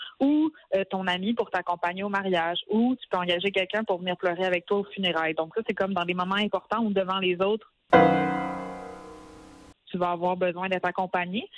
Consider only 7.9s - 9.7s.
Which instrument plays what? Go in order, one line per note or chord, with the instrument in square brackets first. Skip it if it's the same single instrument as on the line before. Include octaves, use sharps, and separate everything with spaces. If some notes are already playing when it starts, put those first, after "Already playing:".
[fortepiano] F#2 D#3 B4 C5 F5 F#5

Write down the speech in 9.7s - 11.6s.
tu vas avoir besoin d'être accompagné.